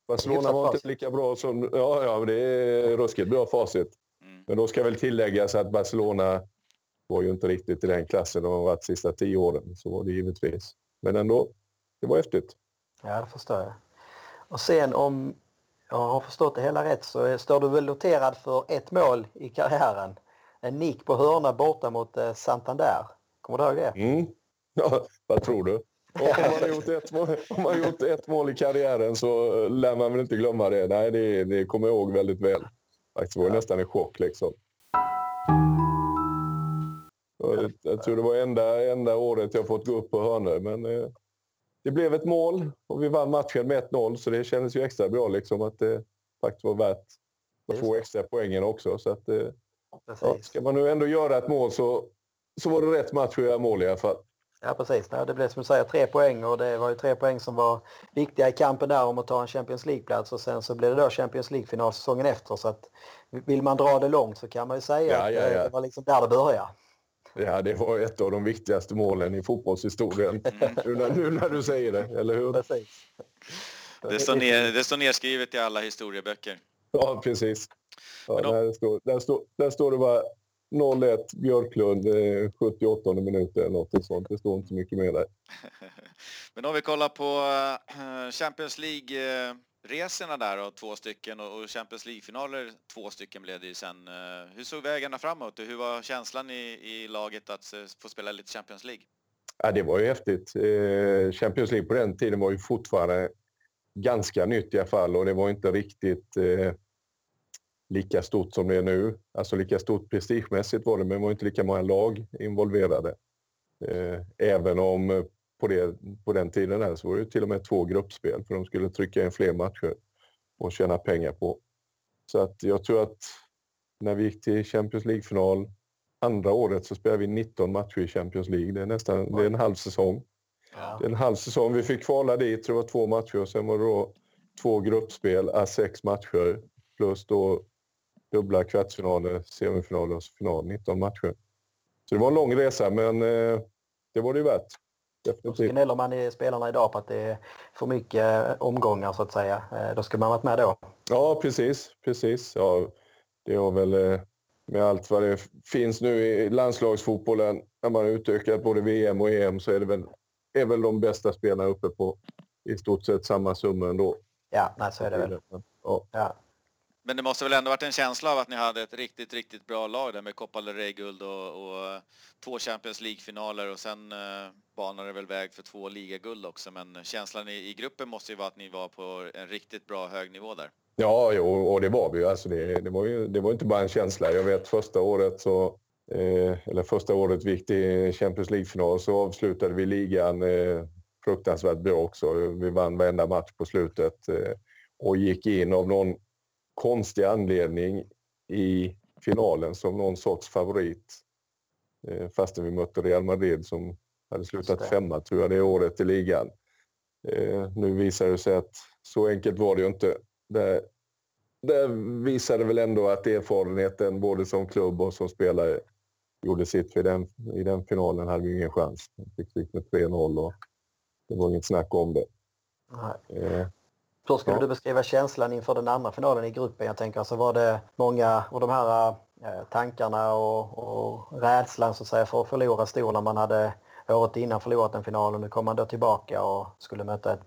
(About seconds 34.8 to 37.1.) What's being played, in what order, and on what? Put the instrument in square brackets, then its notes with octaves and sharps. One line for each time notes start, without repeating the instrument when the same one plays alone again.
[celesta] F#5 [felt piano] B5 E6
[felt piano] D#2 G#5 D6
[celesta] E4 B5
E6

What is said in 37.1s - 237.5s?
Jag, jag tror det var enda, enda året jag fått gå upp på hörnor. Men eh, det blev ett mål och vi vann matchen med 1-0 så det kändes ju extra bra liksom att det faktiskt var värt att få extra poängen också. Så att, eh, ja, ska man nu ändå göra ett mål så, så var det rätt match att göra mål i alla fall. Ja precis, det blev som du säger tre poäng och det var ju tre poäng som var viktiga i kampen där om att ta en Champions League-plats och sen så blev det då Champions League-final säsongen efter så att vill man dra det långt så kan man ju säga ja, att ja, ja. det var liksom där det började. Ja, det var ett av de viktigaste målen i fotbollshistorien. nu, när, nu när du säger det, eller hur? Precis. Det står, ner, det står nedskrivet i alla historieböcker. Ja, precis. Ja, då... där, står, där, står, där står det bara 0-1 Björklund, 78 minuter eller något sånt. Det står inte så mycket mer där. Men om vi kollar på eh, Champions Resorna där och två stycken och Champions League-finaler, två stycken blev det ju sen. Eh, hur såg vägarna framåt? Hur var känslan i, i laget att eh, få spela lite Champions League? Ja, det var ju häftigt. Eh, Champions League på den tiden var ju fortfarande ganska nytt i alla fall och det var inte riktigt lika stort som det är nu. Alltså lika stort prestigemässigt var det, men det var inte lika många lag involverade. Eh, även om på, det, på den tiden där så var det till och med två gruppspel för de skulle trycka in fler matcher och tjäna pengar på. Så att jag tror att när vi gick till Champions League-final andra året så spelade vi 19 matcher i Champions League. Det är nästan det är en halv säsong. Ja. Det är en halv säsong. Vi fick kvala dit, tror jag, två matcher och sen var det då två gruppspel, sex matcher plus då dubbla kvartsfinaler, semifinaler och final. 19 matcher. Så det var en lång resa men eh, det var det ju värt. Definitivt. Gnäller man i spelarna idag på att det är för mycket omgångar så att säga. Eh, då skulle man varit med då. Ja precis, precis. Ja, det har väl eh, med allt vad det finns nu i landslagsfotbollen. När man utökat både VM och EM så är det väl, är väl de bästa spelarna uppe på i stort sett samma summa ändå. Ja, nej, så är det väl. Ja. ja. Men det måste väl ändå varit en känsla av att ni hade ett riktigt, riktigt bra lag där med Copa del Rey-guld och, och, eh, två Champions League-finaler och sen eh, banade det väl väg för två ligaguld också. Men känslan i, i, gruppen måste ju vara att ni var på en riktigt bra hög nivå där. Ja, jo, och det var vi ju. Alltså det, det, var ju. det var inte bara en känsla. Jag vet första året så eh, eller första året vi gick till Champions League-final så avslutade vi ligan eh, fruktansvärt bra också. Vi vann varenda match på slutet eh, och gick in av någon konstig anledning i finalen som någon sorts favorit. Eh, fastän vi mötte Real Madrid som hade slutat femma tror jag det året i ligan. Eh, nu visar det sig att så enkelt var det ju inte. Det, det visade väl ändå att erfarenheten både som klubb och som spelare gjorde sitt. För i den, i den finalen hade vi ingen chans. Vi fick stryk med 3-0 och det var inget snack om det. Eh, hur skulle ja. du beskriva känslan inför den andra finalen i gruppen? Jag tänker alltså var det många av de här eh, tankarna och, och rädslan så att säga för att förlora stor när man hade året innan förlorat en final och nu kom man då tillbaka och skulle möta ett